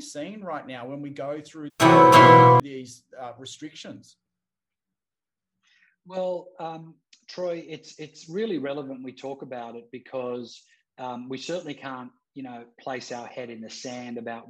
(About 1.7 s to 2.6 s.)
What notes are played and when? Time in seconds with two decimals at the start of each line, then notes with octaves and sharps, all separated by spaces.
1.80 A2 C3 E3 F#3 E4 F#5
2.12 B2 A#3 E4 E5 F#5 C6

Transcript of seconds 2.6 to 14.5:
these uh, restrictions? Well, um, Troy, it's it's really relevant we talk about it because um, we certainly can't, you know, place our head in the sand about